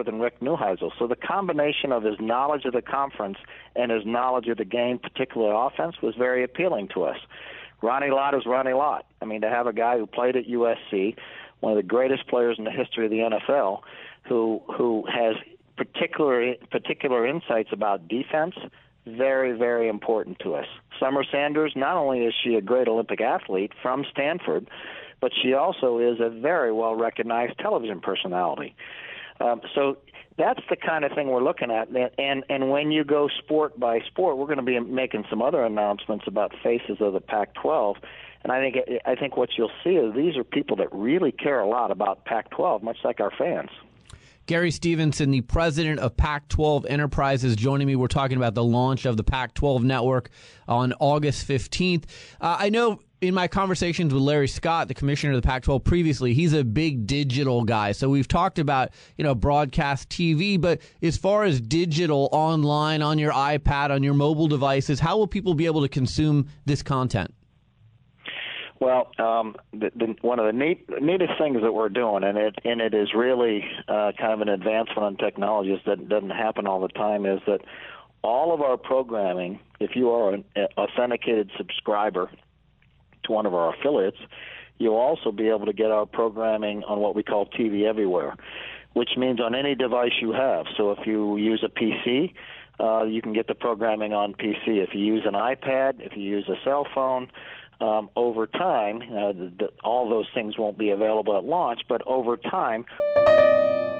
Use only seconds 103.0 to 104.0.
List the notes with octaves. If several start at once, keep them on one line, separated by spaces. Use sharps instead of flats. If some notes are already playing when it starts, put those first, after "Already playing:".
Already playing: D5
D5
D#5
D5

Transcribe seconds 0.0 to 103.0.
than Rick Neuheisel. So the combination of his knowledge of the conference and his knowledge of the game, particularly offense, was very appealing to us. Ronnie Lott is Ronnie Lott. I mean, to have a guy who played at USC, one of the greatest players in the history of the NFL, who who has particular particular insights about defense, very, very important to us. Summer Sanders, not only is she a great Olympic athlete from Stanford, but she also is a very well recognized television personality. Um, so that's the kind of thing we're looking at. And and when you go sport by sport, we're going to be making some other announcements about faces of the Pac-12. And I think I think what you'll see is these are people that really care a lot about Pac-12, much like our fans. Gary Stevenson, the president of Pac 12 Enterprises, joining me. We're talking about the launch of the Pac 12 network on August 15th. Uh, I know in my conversations with Larry Scott, the commissioner of the Pac 12 previously, he's a big digital guy. So we've talked about, you know, broadcast TV, but as far as digital online on your iPad, on your mobile devices, how will people be able to consume this content? Well, um, the, the, one of the neat, neatest things that we're doing, and it and it is really uh, kind of an advancement in technologies that doesn't happen all the time, is that all of our programming, if you are an authenticated subscriber to one of our affiliates, you'll also be able to get our programming on what we call TV Everywhere, which means on any device you have. So if you use a PC, uh, you can get the programming on PC. If you use an iPad, if you use a cell phone, um, over time, uh, the, the, all those things won't be available at launch, but over time,